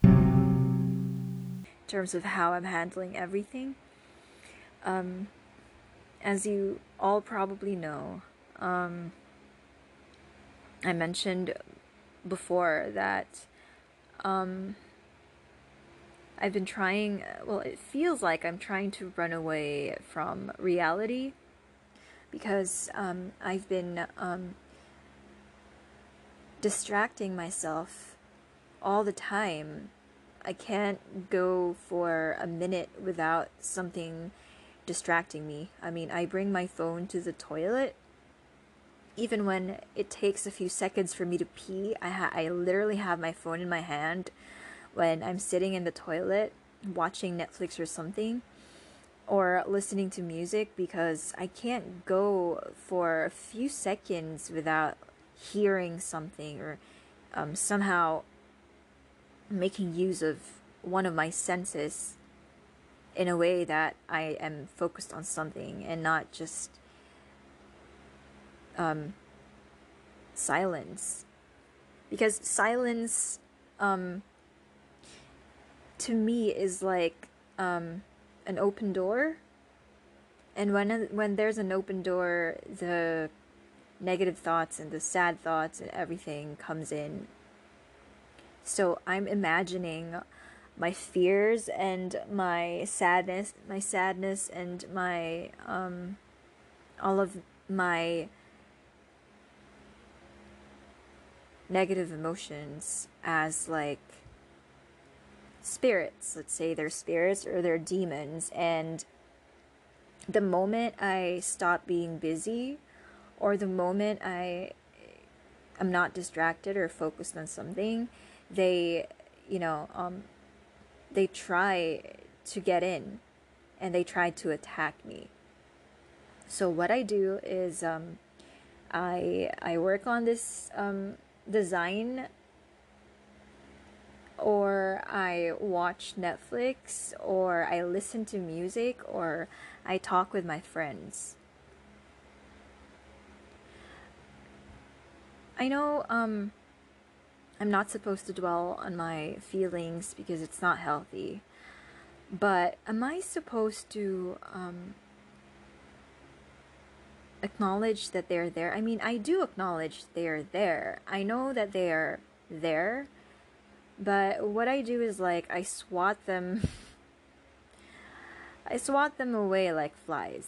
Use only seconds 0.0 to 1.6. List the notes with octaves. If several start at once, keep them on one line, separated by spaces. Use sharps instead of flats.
C3 F#3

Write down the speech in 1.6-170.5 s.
in terms of how I'm handling everything. Um, as you all probably know, um, I mentioned before that um, I've been trying, well, it feels like I'm trying to run away from reality because um, I've been um, distracting myself all the time. I can't go for a minute without something distracting me. I mean, I bring my phone to the toilet. Even when it takes a few seconds for me to pee, I, ha- I literally have my phone in my hand when I'm sitting in the toilet watching Netflix or something or listening to music because I can't go for a few seconds without hearing something or um, somehow making use of one of my senses in a way that I am focused on something and not just um, silence. Because silence um, to me is like um, an open door. And when when there's an open door, the negative thoughts and the sad thoughts and everything comes in. So I'm imagining my fears and my sadness, my sadness and my um, all of my negative emotions as like spirits. Let's say they're spirits or they're demons, and the moment I stop being busy or the moment I am not distracted or focused on something, they, you know, um, they try to get in and they try to attack me. So what I do is um, I I work on this um, design or I watch Netflix or I listen to music or I talk with my friends. I know um, I'm not supposed to dwell on my feelings because it's not healthy. But am I supposed to um, acknowledge that they're there? I mean, I do acknowledge they're there. I know that they are there. But what I do is like I swat them I swat them away like flies.